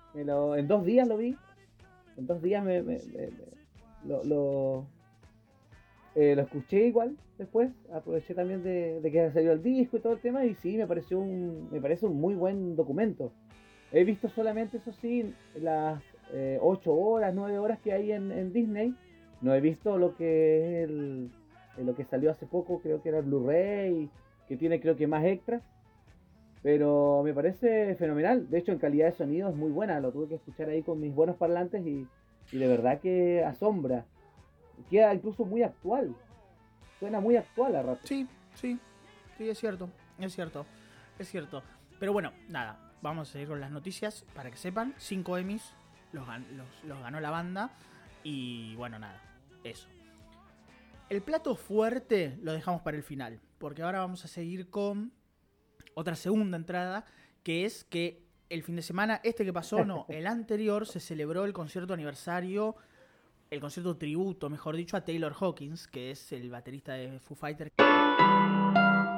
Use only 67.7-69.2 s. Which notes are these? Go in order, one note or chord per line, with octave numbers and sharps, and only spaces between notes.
D4 F4 A4 B4 C#5
E3 G3 B5
F5